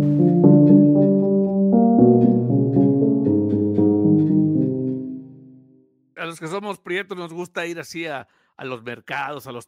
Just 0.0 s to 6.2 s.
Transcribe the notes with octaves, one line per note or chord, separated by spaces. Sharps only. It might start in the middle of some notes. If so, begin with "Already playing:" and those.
Already playing: D3
F3
D3
D3
G3
G3
G3
A#3
B2
B2
C#3
C#3
A3
G#2
G#2
G#2
D#3
D#3
C3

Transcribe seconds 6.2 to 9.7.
a los que somos prietos nos gusta ir así a, a los mercados, a los